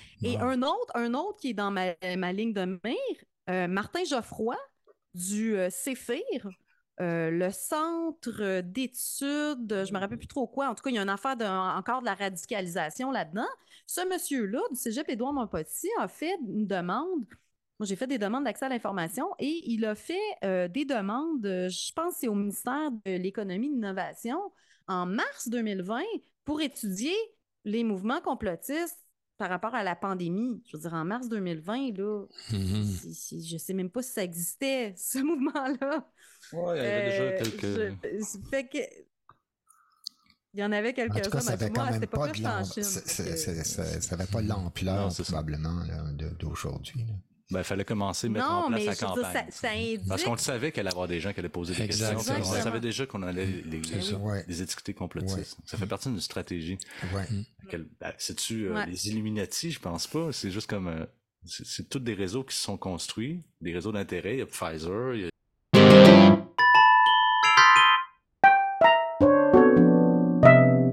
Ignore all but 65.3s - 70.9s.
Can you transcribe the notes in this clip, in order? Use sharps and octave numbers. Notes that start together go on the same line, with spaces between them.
G#2 C3 D#3 G#3
G2 C5 G#5
F3 C#4 E4
B5 A6
A5 B5
F#7 G7
E6 G#6 C7 D7 F7
C6 D#6 F6 G6 A6 B6
D#7 G7
G5
E5 A#5
D4 C5 C#5
B3 C4 F#4 A4 C#5
F3 B3 D4
C3 B3 D#5 E5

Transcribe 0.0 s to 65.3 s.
Et Ouais. un autre, un autre qui est dans ma, ma ligne de mire, euh, Martin Geoffroy du euh, euh, le centre d'études, je me rappelle plus trop quoi. En tout cas, il y a une affaire de, encore de la radicalisation là-dedans. Ce monsieur-là, du Cégep Édouard Montpetit, a fait une demande. Moi, j'ai fait des demandes d'accès à l'information et il a fait euh, des demandes, je pense que c'est au ministère de l'économie et de l'innovation, en mars 2020 pour étudier les mouvements complotistes par rapport à la pandémie. Je veux dire, en mars 2020, là, si- si- je sais même pas si ça existait, ce mouvement-là. Ouais, il y avait Euh, déjà quelques, je- fait que. Il y en avait En tout cas, quelques-uns. ça mais avait moi, quand à même cette pas j'étais en Chine. Ça avait pas l'ampleur, probablement, de- d'aujourd'hui. ben, il fallait commencer à mettre Non, en place mais la dire, campagne. ça, ça indique. Parce qu'on le savait qu'elle allait avoir des gens qui allaient poser des Exactement. questions. puis On Exactement. savait déjà qu'on allait les, ça. Ouais, les étiqueter complotistes. Ça fait partie d'une stratégie. ouais. Ben, C'est-tu euh, Ouais. les Illuminati? Je pense pas. C'est juste comme... euh, c'est c'est tous des réseaux qui se sont construits, des réseaux d'intérêt. Il y a Pfizer, il y a